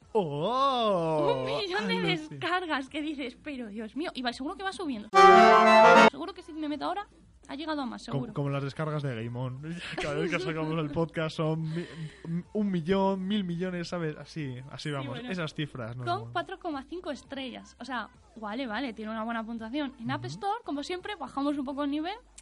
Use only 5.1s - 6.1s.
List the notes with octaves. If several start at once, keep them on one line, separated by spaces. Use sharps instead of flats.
F#3 G4
A3 F5
C6
E5 A5
F3 A#3 F4
A3 C#4 A#5